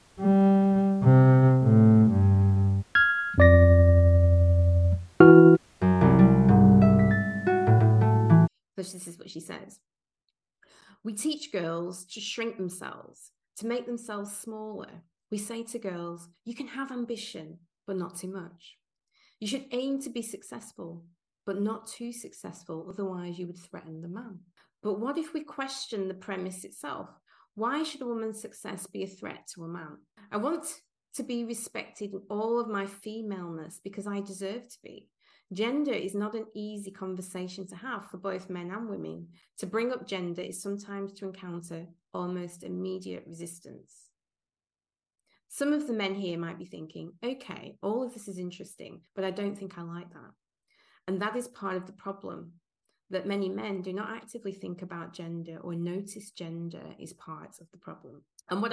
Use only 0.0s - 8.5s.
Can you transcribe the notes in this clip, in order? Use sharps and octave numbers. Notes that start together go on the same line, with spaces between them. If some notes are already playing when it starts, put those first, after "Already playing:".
G3
C3
A2
G2
F6 G#6
F2 D5 A#6
E3 E4 F#4 F6
F#2
C2
G3
G#2
E5
B6
A6
F#4
A2
A2
A3
E3